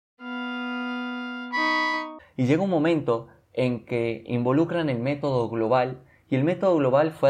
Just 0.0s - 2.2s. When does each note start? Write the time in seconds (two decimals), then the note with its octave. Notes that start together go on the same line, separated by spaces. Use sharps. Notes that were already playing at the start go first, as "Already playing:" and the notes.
0.22 B3 F5
1.53 D#4 B5 C#6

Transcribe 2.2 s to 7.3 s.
y llega un momento en que involucran el método global y el método global fue